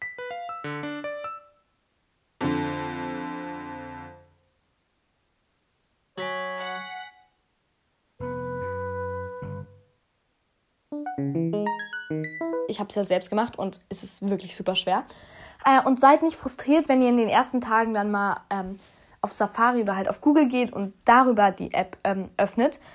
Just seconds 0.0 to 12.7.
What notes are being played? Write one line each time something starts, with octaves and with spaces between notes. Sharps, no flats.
B6
B4
F5
E6
D3
D4
D5
E6
F2 D3
F#3 C#5 G#5 B6 F#7
F#5
F1 B3 B4
F#2
G1 G2 C#3
D4
F#5
C#3
E3
G#3
A#5
G#6
F#6
D#3
B6
E4
B4